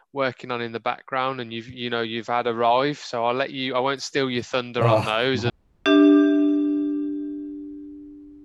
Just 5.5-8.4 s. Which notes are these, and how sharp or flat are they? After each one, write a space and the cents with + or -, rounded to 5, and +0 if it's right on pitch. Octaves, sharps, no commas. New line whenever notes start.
D4 +0 G4 +0 E5 -20